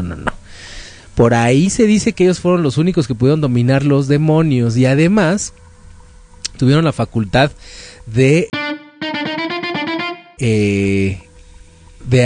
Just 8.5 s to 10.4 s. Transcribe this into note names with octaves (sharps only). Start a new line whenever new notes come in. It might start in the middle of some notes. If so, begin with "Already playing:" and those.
D4
D#4
D4
D#4
E4
F4
F4
D4
E4
F4